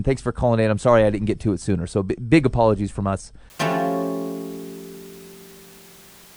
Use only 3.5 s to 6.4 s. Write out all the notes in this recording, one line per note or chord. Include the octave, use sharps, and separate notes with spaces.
F3 G3 A3 C#4 F#4